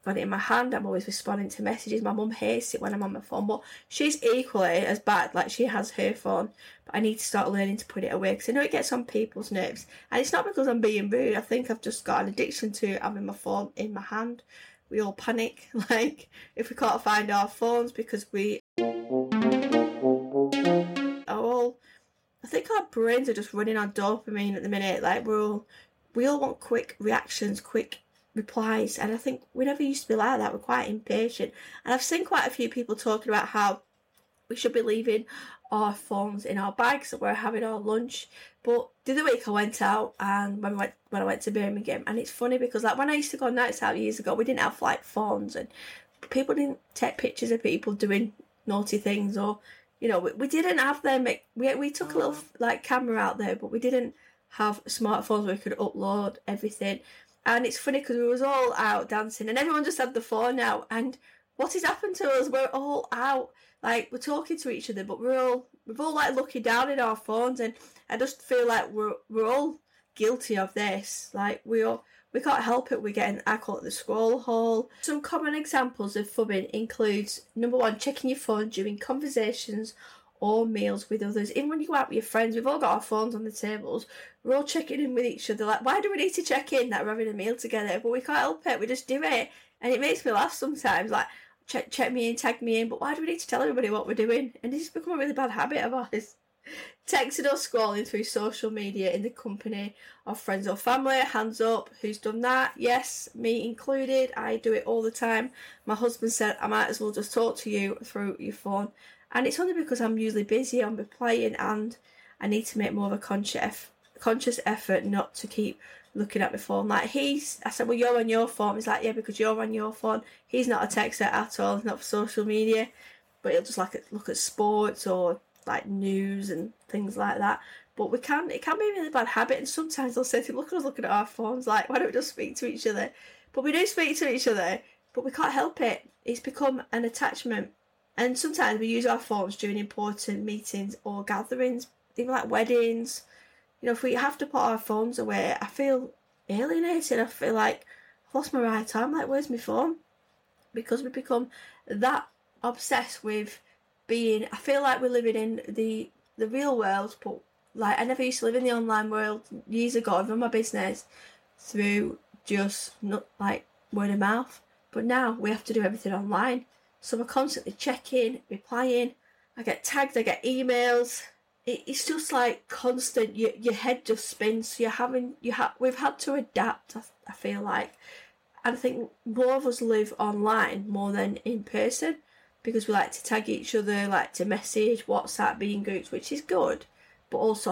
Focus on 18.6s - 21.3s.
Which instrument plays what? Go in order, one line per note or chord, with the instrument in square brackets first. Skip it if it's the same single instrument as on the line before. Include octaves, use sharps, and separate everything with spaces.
[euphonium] A#2 [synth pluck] F4
[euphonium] C3
[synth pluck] A3
[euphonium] C3 [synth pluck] A#3
[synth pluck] C4
C#4
[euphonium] A#2 [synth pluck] D#4
[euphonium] C3
C#3
[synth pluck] C#4
[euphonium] F3 [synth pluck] D#4
[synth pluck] C#4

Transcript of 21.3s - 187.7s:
are all. I think our brains are just running on dopamine at the minute. Like, we're all. We all want quick reactions, quick replies. And I think we never used to be like that. We're quite impatient. And I've seen quite a few people talking about how we should be leaving our phones in our bags that we're having our lunch. But the other week I went out and when, we went, when I went to Birmingham, and it's funny because like when I used to go nights out years ago, we didn't have like phones and people didn't take pictures of people doing naughty things or you know we, we didn't have them. We we took a little mm. like camera out there, but we didn't have smartphones where we could upload everything. And it's funny because we was all out dancing and everyone just had the phone out. And what has happened to us? We're all out, like we're talking to each other, but we're all we've all like looking down at our phones, and I just feel like we're we're all guilty of this. Like we all we can't help it. We're getting I call it the scroll hole. Some common examples of phubbing includes number one, checking your phone during conversations or meals with others. Even when you go out with your friends, we've all got our phones on the tables. We're all checking in with each other. Like, why do we need to check in that we're having a meal together? But we can't help it. We just do it, and it makes me laugh sometimes. Like, check check me in, tag me in. But why do we need to tell everybody what we're doing? And this has become a really bad habit of ours. Texting or scrolling through social media in the company of friends or family. Hands up, who's done that? Yes, me included. I do it all the time. My husband said I might as well just talk to you through your phone and it's only because I'm usually busy, I'm playing, and I need to make more of a conscious conscious effort not to keep looking at my phone. Like he's, I said, well, you're on your phone. He's like, yeah, because you're on your phone. He's not a texter at all. He's not for social media, but he'll just like look at sports or like news and things like that. But we can, it can be a really bad habit. And sometimes they'll say to look at us looking at our phones, like, why don't we just speak to each other? But we do speak to each other, but we can't help it. It's become an attachment and sometimes we use our phones during important meetings or gatherings, even like weddings. You know, if we have to put our phones away, I feel alienated. I feel like I've lost my right time. Like, where's my phone? Because we become that obsessed with being. I feel like we're living in the the real world, but like I never used to live in the online world years ago. I run my business through just not like word of mouth, but now we have to do everything online. So we're constantly checking, replying. I get tagged, I get emails. it's just like constant. Your your head just spins. So you're having you have we've had to adapt. I, I feel like, and I think more of us live online more than in person because we like to tag each other, like to message, WhatsApp, being groups, which is good. But also,